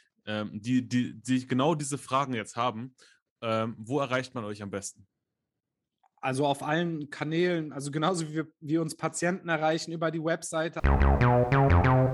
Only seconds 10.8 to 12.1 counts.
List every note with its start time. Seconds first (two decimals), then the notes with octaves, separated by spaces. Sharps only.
10.84 C#2
11.00 C#2
11.21 B2
11.52 C#3
11.70 F2
11.84 C3